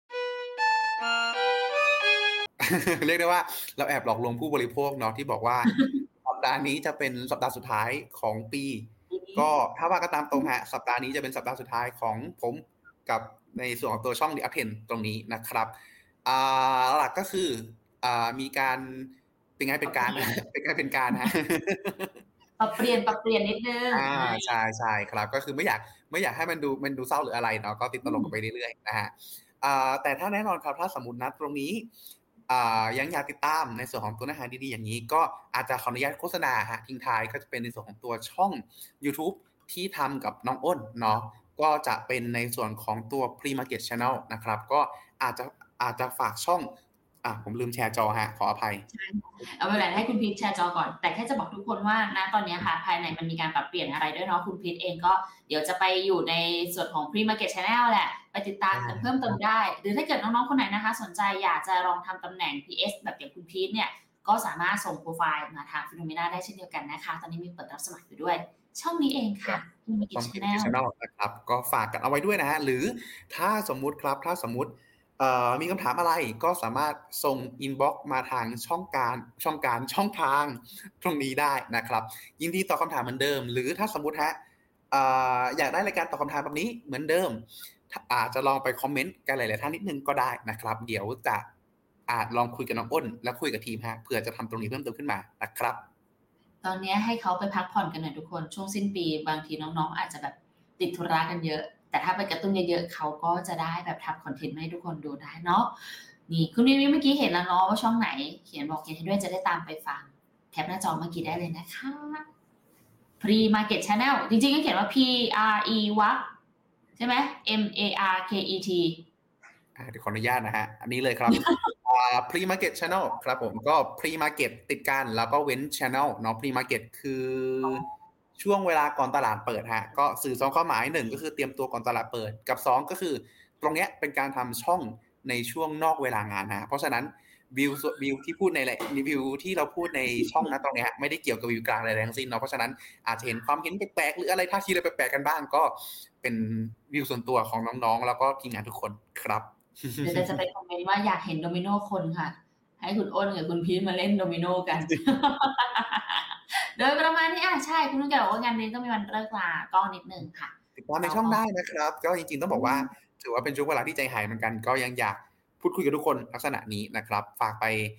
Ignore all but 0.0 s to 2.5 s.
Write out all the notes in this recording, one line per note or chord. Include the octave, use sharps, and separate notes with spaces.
B4
A5
A#3 F6
B4 G5
D5 D#6
G#4 G#5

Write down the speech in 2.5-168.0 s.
เรียกได้ว่าเราแอบหลอกลวงผู้บริโภคเนาะที่บอกว่าสัปดาห์นี้จะเป็นสัปดาห์สุดท้ายของปีก็ถ้าว่ากันตามตรงฮะสัปดาห์นี้จะเป็นสัปดาห์สุดท้ายของผมกับ ในส่วนของตัวช่อง The Up 10ตรงนี้นะครับ อ่าหลักก็คืออ่ามีการเป็นไงเป็นการเป็นไงเป็นการฮะปรับเปลี่ยนปรับเปลี่ยนนิดนึงอ่าใช่ใช่ครับ ก็คือไม่อยากไม่อยากให้มันดูมันดูเศร้าหรืออะไรเนาะก็ติดตลกไปเรื่อยๆนะฮะอ่าแต่ถ้าแน่นอนครับถ้าสมมตินัดตรงนี้อ่ายังอยากติดตามในส่วนของตัวเนื้อหาดีๆอย่างนี้ ก็อาจจะขออนุญาตโฆษณาฮะทิ้งท้ายก็จะเป็นในส่วนของตัวช่อง YouTube ที่ทำกับน้องอ้นเนาะ ก็จะเป็นในส่วนของตัว Pre Market Channel นะครับ ก็ อาจจะอาจจะฝากช่องอะผมลืมแชร์จอฮะ ขออภัยเอาไปแหละให้คุณพีทแชร์จอก่อน แต่แค่จะบอกทุกคนว่านะตอนนี้ค่ะภายในมันมีการปรับเปลี่ยนอะไรด้วยเนาะคุณพีทเองก็เดี๋ยวจะไปอยู่ใน ส่วนของ Pre Market Channel แหละ ไปติดตามกันเพิ่มเติมได้ หรือถ้าเกิดน้องๆคนไหนนะคะ สนใจอยากจะลองทำตำแหน่ง PS แบบอย่างคุณพีทเนี่ย ก็สามารถส่งโปรไฟล์มาทาง Finnomena ได้เช่นเดียวกันนะคะ ตอนนี้มีเปิดรับสมัครอยู่ด้วย ช่องนี้เองค่ะ มีกิจ channel นะครับก็ฝากกันเอาไว้ด้วยนะฮะหรือ ถ้าสมมุติครับถ้าสมมุติมีคำถามอะไร ก็สามารถส่ง inbox มาทางช่องการช่องการช่องทาง ตรงนี้ได้นะครับยินดีตอบคำถามเหมือนเดิม หรือถ้าสมมติฮะอยากได้รายการตอบคำถามแบบนี้เหมือนเดิมอาจจะลองไปคอมเมนต์กันหลาย ๆ ท่านนิดนึงก็ได้นะครับ เดี๋ยวจะอาจลองคุยกับน้องอ้น แล้วคุยกับทีมฮะเผื่อจะทำตรงนี้เพิ่มเติมขึ้นมานะครับตอนนี้ให้เขาไปพักผ่อนกันหน่อยทุกคนช่วงสิ้นปี บางทีน้อง ๆ อาจจะแบบติดธุระกันเยอะแต่ถ้าไปกระตุ้นเยอะๆเขาก็จะได้แบบทำคอนเทนต์ให้ทุกคนดูได้เนาะนี่คุณวิวเมื่อกี้เห็นแล้วเนาะว่าช่องไหนเขียนบอกเขียนให้ด้วยจะได้ตามไปฟังแคปหน้าจอเมื่อกี้ได้เลยนะคะ Pre Market Channel จริงๆก็เขียนว่า P R E วัก ใช่ไหม M A R K E T เดี๋ยวขออนุญาตนะฮะ อันนี้เลยครับ Pre Market Channel ครับผมก็ Pre Market ติดกันแล้วก็เว้น Channel เนาะ Pre Market คือ ช่วงเวลาก่อนตลาดเปิดฮะก็สื่อสองข้อหมายหนึ่งก็คือเตรียมตัวก่อนตลาดเปิดกับ 2 ก็คือ ตรงเนี้ยเป็นการทำช่องในช่วงนอกเวลางานฮะเพราะฉะนั้นวิววิวที่พูดในวิวที่เราพูดในช่องนะตรงนี้ไม่ได้เกี่ยวกับวิวกลางอะไรทั้งสิ้นเนาะเพราะฉะนั้นอาจจะเห็นความเห็นแปลกๆหรืออะไรท่าทีอะไรแปลกๆกันบ้าง ก็เป็นวิวส่วนตัวของน้องๆ แล้วก็ทีมงานทุกคนครับเดี๋ยวจะไปคอมเมนต์ว่าอยากเห็นโดมิโนคนค่ะให้คุณอ้นกับคุณพีทมาเล่นโดมิโนกันโดยประมาณนี้อะใช่คุณต้องบอกว่างานนี้ต้องมีวันเลิกลาก็นิดนึงค่ะติดตามในช่องได้นะครับ ก็จริงๆต้องบอกว่าถือว่าเป็นช่วงเวลาที่ใจหายเหมือนกัน ก็ยังอยากพูดคุยกับทุกคนลักษณะนี้นะครับ ฝากไป